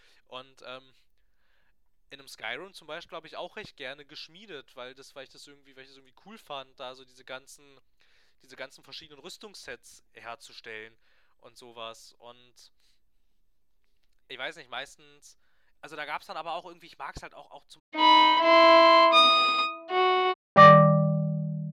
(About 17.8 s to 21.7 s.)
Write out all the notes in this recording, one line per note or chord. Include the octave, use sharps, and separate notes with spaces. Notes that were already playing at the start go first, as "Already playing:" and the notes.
D#4 B5
E4 C6
D#6
F#4
D#3 G3 D5 D6 A#6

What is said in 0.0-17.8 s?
Und ähm, in einem Skyrim zum Beispiel habe ich auch recht gerne geschmiedet, weil das, weil ich das irgendwie, weil ich das irgendwie cool fand, da so diese ganzen, diese ganzen verschiedenen Rüstungssets herzustellen und sowas. Und ich weiß nicht, meistens also da gab es dann aber auch irgendwie, ich mag es halt auch, auch zum